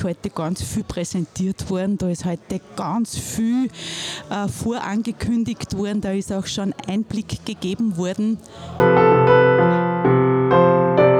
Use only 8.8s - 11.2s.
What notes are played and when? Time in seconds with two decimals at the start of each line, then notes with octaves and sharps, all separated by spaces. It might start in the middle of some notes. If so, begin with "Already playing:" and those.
Already playing: C3 F3 A4 B4
8.97 A4
9.12 C3
9.27 B4
9.58 F3
10.05 C3
10.51 F3 C5
10.97 C3 D5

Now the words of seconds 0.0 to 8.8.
heute ganz viel präsentiert worden, da ist heute ganz viel äh, vorangekündigt worden, da ist auch schon Einblick gegeben worden